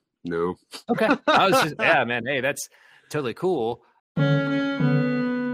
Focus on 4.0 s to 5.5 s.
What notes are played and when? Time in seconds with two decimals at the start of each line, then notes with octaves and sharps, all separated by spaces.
4.17 D3 C#4
4.48 C#4
4.80 D3 B3